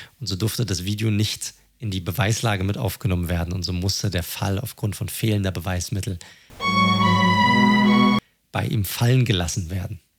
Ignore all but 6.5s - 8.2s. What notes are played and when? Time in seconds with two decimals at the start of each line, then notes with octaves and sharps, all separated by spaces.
6.62 G#2 F#3 C#6
7.03 B5
7.45 B2 G#3
7.88 C#6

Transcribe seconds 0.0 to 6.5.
Und so durfte das Video nicht in die Beweislage mit aufgenommen werden und so musste der Fall aufgrund von fehlender Beweismittel